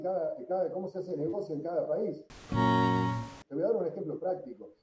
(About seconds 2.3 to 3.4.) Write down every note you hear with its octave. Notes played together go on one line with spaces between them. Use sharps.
F#2 A#2 C#4 A#5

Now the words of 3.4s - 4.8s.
Te voy a dar un ejemplo práctico.